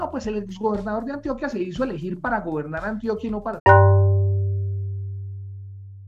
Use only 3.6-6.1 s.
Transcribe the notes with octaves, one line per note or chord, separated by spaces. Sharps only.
G2 D5 G5 C6 F#6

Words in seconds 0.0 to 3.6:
No, pues el exgobernador de Antioquia se hizo elegir para gobernar Antioquia y no para